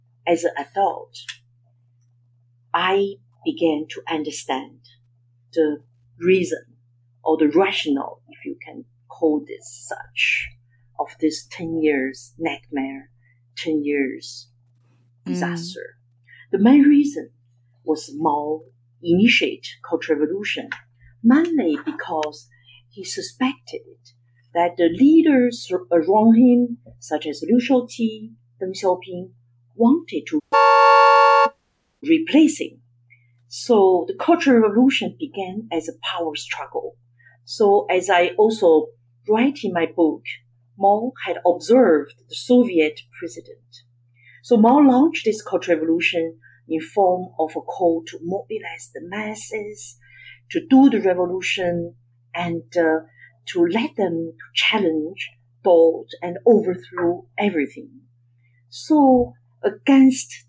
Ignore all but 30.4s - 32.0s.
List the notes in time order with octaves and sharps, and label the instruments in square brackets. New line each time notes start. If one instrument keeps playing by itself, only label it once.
[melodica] A#4 C#5 A5